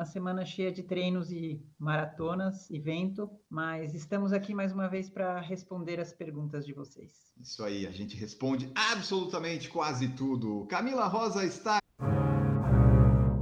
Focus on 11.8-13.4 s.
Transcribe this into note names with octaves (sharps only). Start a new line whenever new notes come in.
D#2 G#2 C#3
C2 A#2 C#3